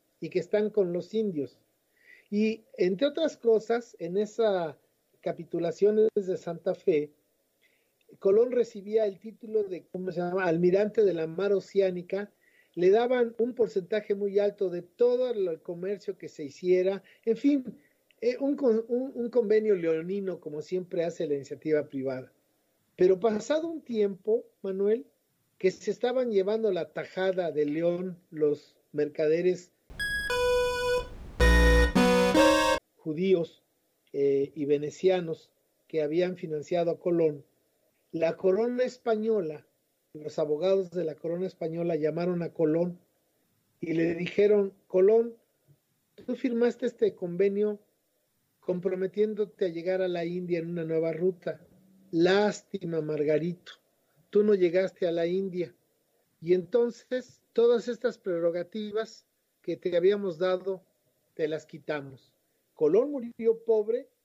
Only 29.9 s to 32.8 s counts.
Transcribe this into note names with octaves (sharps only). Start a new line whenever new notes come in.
G#6
B4
A#1 B4 A#6
F#3 B3 B4
D#4 C5 C#5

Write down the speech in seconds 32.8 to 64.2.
judíos eh, y venecianos que habían financiado a Colón, la corona española los abogados de la corona española llamaron a Colón y le dijeron, Colón, tú firmaste este convenio comprometiéndote a llegar a la India en una nueva ruta. Lástima, Margarito, tú no llegaste a la India. Y entonces todas estas prerrogativas que te habíamos dado, te las quitamos. Colón murió pobre